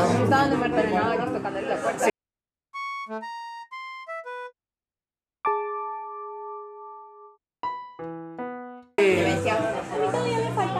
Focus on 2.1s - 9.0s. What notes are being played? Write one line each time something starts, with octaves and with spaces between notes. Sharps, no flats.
C#6
A3
A#5
C6
E5
B4
G#4 A5 D6
B5
E3
B3